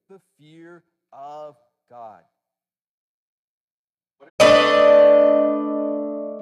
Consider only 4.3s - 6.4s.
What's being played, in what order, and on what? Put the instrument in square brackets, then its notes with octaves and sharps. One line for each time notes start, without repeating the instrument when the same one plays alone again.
[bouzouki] A3 D4 B4 D#5